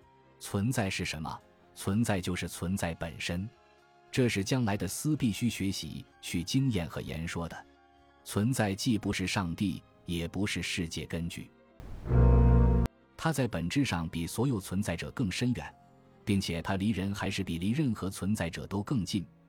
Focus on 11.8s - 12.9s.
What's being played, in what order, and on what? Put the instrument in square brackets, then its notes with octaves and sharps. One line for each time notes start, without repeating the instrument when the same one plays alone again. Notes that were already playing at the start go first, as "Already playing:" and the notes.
[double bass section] B1 F2 A#3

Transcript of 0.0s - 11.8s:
存在是什么？存在就是存在本身。这是将来的思必须学习去经验和言说的。存在既不是上帝，也不是世界根据，